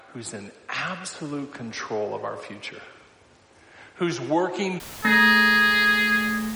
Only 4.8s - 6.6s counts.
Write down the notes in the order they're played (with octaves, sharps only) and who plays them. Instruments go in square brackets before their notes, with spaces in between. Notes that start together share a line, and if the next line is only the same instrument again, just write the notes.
[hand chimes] A3 A#6 [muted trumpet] G#4